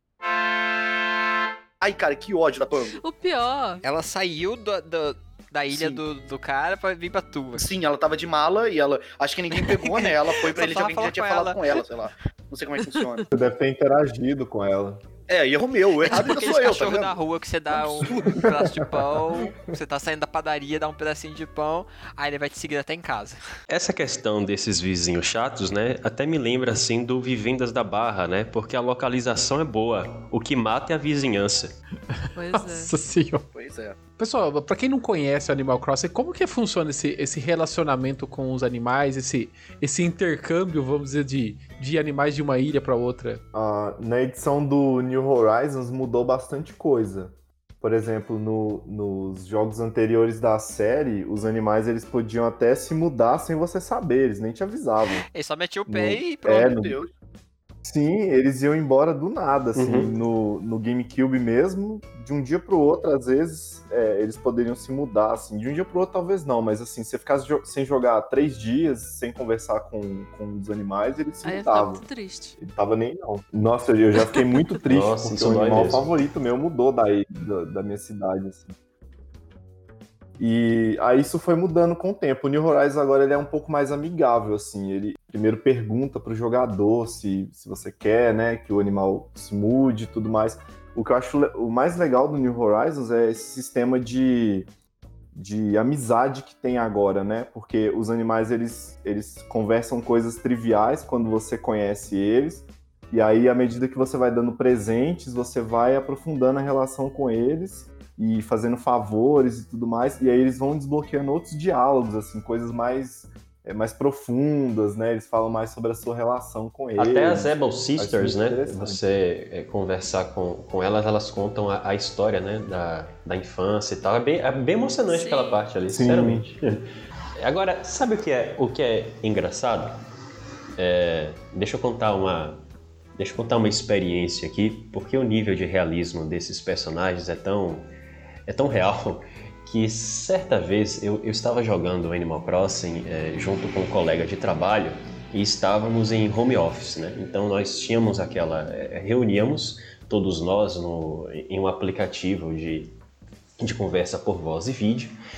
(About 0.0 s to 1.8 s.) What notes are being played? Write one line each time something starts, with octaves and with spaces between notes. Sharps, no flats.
A3 F4 A4 C5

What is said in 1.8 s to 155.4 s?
Ai, cara, que ódio da Pango. O pior. Ela saiu do, do- da ilha do, do cara pra vir pra tua. Sim, ela tava de mala e ela. Acho que ninguém pegou, né? Ela foi pra ele de alguém que já tinha falado com com ela, sei lá. Não sei como é que funciona. Você deve ter interagido com ela. É, erro meu. O É errado tipo ainda sou eu, tá cachorros da rua que você dá um, um pedaço de pão, você tá saindo da padaria, dá um pedacinho de pão, aí ele vai te seguir até em casa. Essa questão desses vizinhos chatos, né, até me lembra assim do Vivendas da Barra, né? Porque a localização é boa, o que mata é a vizinhança. Pois é. Nossa senhora. Pois é. Pessoal, pra quem não conhece o Animal Crossing, como que funciona esse, esse relacionamento com os animais, esse, esse intercâmbio, vamos dizer, de, de animais de uma ilha pra outra? Ah, na edição do New Horizons mudou bastante coisa. Por exemplo, no- nos jogos anteriores da série, os animais eles podiam até se mudar sem você saber, eles nem te avisavam. Ele só metia o No- pé e pronto. É, Meu no- Deus. Sim, eles iam embora do nada, assim, Uhum. no, no GameCube mesmo, de um dia pro outro, às vezes, é, eles poderiam se mudar, assim, de um dia pro outro talvez não, mas assim, você ficasse jo- sem jogar três dias, sem conversar com, com os animais, eles se Aí eu mudavam. muito triste. Ele tava nem não. Nossa, eu já fiquei muito triste, Nossa, porque o animal mesmo. favorito meu mudou daí, da, da minha cidade, assim. E aí isso foi mudando com o tempo. O New Horizons agora ele é um pouco mais amigável, assim. Ele primeiro pergunta pro jogador se, se você quer, né, que o animal se mude e tudo mais. O que eu acho o mais legal do New Horizons é esse sistema de, de amizade que tem agora, né? Porque os animais eles, eles conversam coisas triviais quando você conhece eles. E aí, à medida que você vai dando presentes, você vai aprofundando a relação com eles e fazendo favores e tudo mais. E aí eles vão desbloqueando outros diálogos, assim, coisas mais, é, mais profundas, né? Eles falam mais sobre a sua relação com eles. Até as Able Sisters, né? Você é, conversar com, com elas, elas contam a, a história, né? Da, da infância e tal. É bem, é bem emocionante Sim. aquela parte ali, Sim. sinceramente. Agora, sabe o que é, o que é engraçado? É, deixa eu contar uma. Deixa eu contar uma experiência aqui, porque o nível de realismo desses personagens é tão, é tão real que certa vez eu, eu estava jogando Animal Crossing é, junto com um colega de trabalho e estávamos em home office, né? Então nós tínhamos aquela. é, reuníamos todos nós no, em um aplicativo de, de conversa por voz e vídeo.